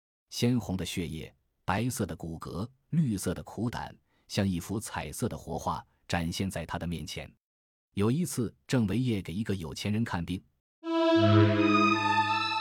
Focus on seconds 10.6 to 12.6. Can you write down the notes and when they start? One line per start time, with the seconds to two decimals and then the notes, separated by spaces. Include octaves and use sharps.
10.82 E4
11.14 G#2
11.54 D#6
11.89 A5
12.24 E6